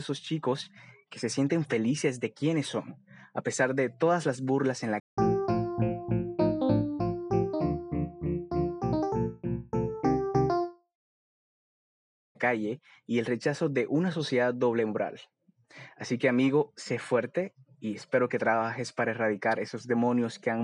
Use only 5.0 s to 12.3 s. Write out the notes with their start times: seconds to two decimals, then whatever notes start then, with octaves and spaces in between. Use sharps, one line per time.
5.18 A#1 A2 F3 G4
5.48 A#1 A2 F3 F4
5.78 A#1 A2 F3
6.08 A#1 A2 F3
6.39 A1 A2 F3 D#4
6.61 C4
6.69 A1 A2 F3 D4
6.99 A1 A2 F3 F4
7.30 A1 A2 F3 G4
7.53 D#4
7.60 D#2 D3 F3 F4
7.92 D#2 D3 F3
8.21 D#2 D3 F3
8.51 D#2 D3 F3 F4
8.82 C2 A#2 F3 G4
8.93 D#4
9.02 G4
9.12 C2 A#2 F3 A4
9.44 C2 A#2 F3
9.73 C2 A#2 F3 A4
10.03 C2 C3 D#3 G4
10.34 C2 C3 D#3 G4
10.50 F4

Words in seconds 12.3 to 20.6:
calle y el rechazo de una sociedad doble moral. Así que amigo, sé fuerte y espero que trabajes para erradicar esos demonios que han